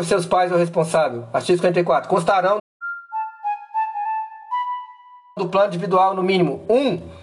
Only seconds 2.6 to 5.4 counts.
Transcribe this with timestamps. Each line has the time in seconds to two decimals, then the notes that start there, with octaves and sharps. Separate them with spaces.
2.82 F6
3.12 A5
3.44 G#5
3.74 A5
3.94 G#5
4.05 A5
4.51 B5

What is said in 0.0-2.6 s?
seus pais ou responsável. Artigo 54. Constarão